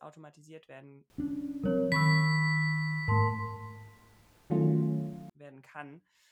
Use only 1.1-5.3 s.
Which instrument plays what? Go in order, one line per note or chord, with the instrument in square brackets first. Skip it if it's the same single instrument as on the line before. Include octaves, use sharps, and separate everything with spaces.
[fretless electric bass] C#4 D4
[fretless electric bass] F3 F#3 C4 [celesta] A#4 C#5
[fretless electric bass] D#3 [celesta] B5 C#6 E6 [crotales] B6
[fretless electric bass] G#2 A3 [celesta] A#4 A5 C6
[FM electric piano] D#3 F#3 A3 C#4 F4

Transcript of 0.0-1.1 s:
automatisiert werden,